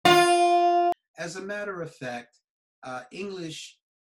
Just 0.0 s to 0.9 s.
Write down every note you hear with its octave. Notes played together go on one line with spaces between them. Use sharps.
F4